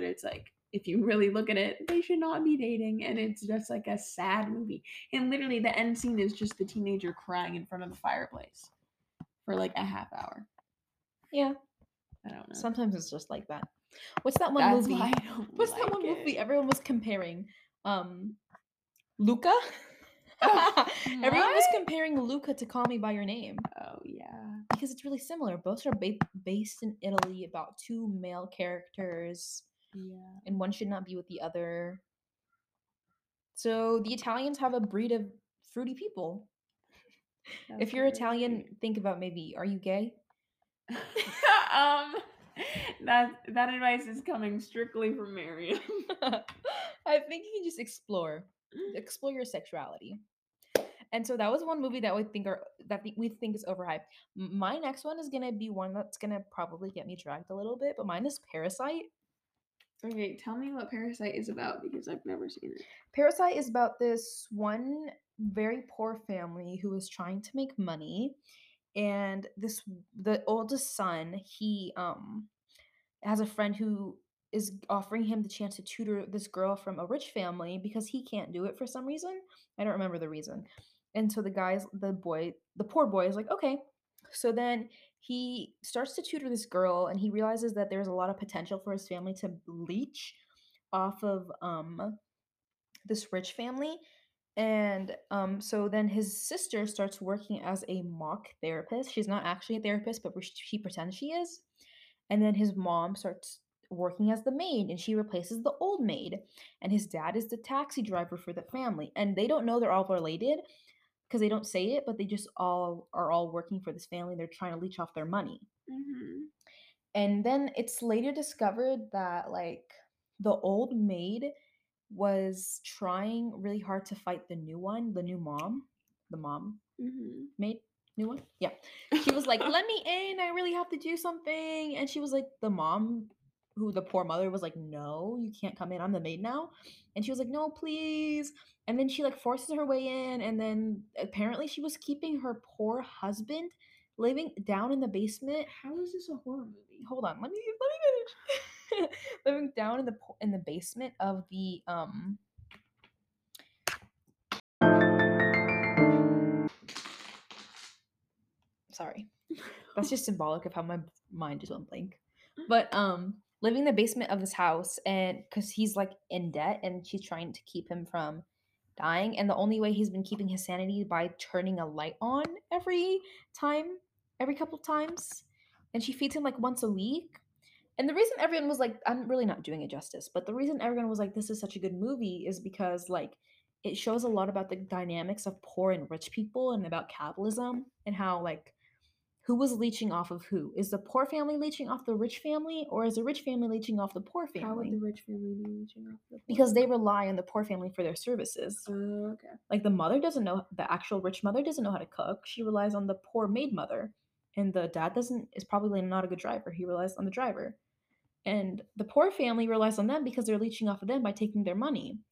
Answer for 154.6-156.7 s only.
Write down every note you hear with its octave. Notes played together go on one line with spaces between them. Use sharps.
A2 F3 A3 D#4 G6
A6
A6
A#6
C7
D7
C7
D#3 A3 D4 C7